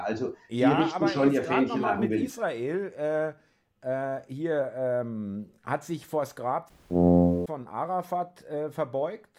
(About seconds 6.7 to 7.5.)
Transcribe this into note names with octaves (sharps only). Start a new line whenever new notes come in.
F2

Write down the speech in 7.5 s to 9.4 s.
von Arafat äh, verbeugt,